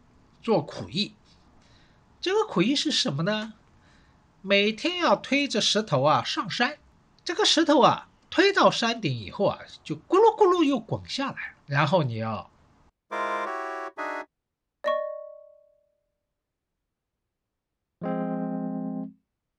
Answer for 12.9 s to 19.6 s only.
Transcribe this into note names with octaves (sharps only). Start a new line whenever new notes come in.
G#3 E4 F4 A#4 C5 D6
E4 F#4 G4 C#5
D4 D#4 F#4 G#4 E5 G#5
D5 D#5 C#6
F3 G#3 C4